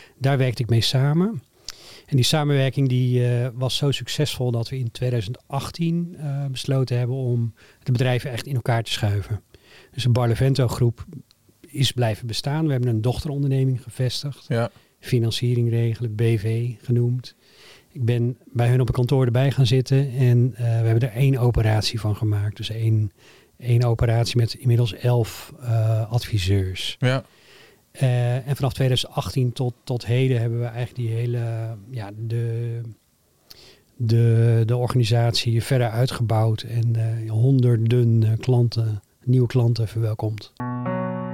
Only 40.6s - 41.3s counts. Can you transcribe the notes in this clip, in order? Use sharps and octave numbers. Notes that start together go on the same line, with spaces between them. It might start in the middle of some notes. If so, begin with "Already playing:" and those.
Already playing: B2
F#3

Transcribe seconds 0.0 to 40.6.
Daar werkte ik mee samen. En die samenwerking die, eh, was zo succesvol dat we in 2018 eh, besloten hebben om de bedrijven echt in elkaar te schuiven. Dus de Barlevento Groep is blijven bestaan. We hebben een dochteronderneming gevestigd ja. financiering regelen, BV genoemd. Ik ben bij hun op een kantoor erbij gaan zitten en eh, we hebben er één operatie van gemaakt. Dus één, één operatie met inmiddels elf adviseurs. ja. Eh, en vanaf 2018 tot, tot heden hebben we eigenlijk die hele, ja, de, de, de organisatie verder uitgebouwd en eh, honderden eh, klanten, nieuwe klanten verwelkomd.